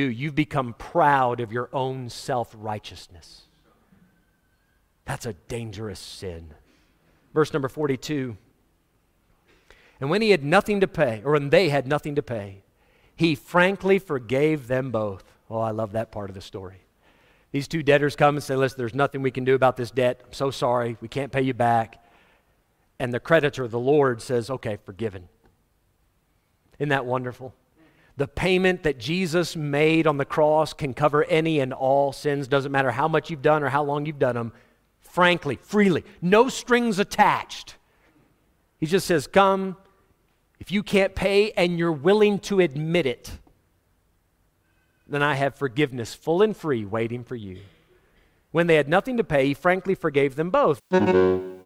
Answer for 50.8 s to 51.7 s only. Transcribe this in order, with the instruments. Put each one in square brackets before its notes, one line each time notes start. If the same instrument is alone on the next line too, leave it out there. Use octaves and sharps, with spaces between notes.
[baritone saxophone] F#3
G#2
F#3
F#2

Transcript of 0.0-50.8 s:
You've become proud of your own self righteousness. That's a dangerous sin. Verse number 42. And when he had nothing to pay, or when they had nothing to pay, he frankly forgave them both. Oh, I love that part of the story. These two debtors come and say, Listen, there's nothing we can do about this debt. I'm so sorry. We can't pay you back. And the creditor, the Lord, says, Okay, forgiven. Isn't that wonderful? The payment that Jesus made on the cross can cover any and all sins. Doesn't matter how much you've done or how long you've done them. Frankly, freely, no strings attached. He just says, Come, if you can't pay and you're willing to admit it, then I have forgiveness full and free waiting for you. When they had nothing to pay, he frankly forgave them both.